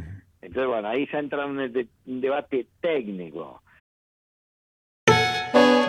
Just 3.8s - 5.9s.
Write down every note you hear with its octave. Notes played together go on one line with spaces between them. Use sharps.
A4 F#5 G#5
B3 D4 G#4 C#5 G#5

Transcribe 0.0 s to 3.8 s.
entonces, bueno, ahí se entra un, un debate técnico.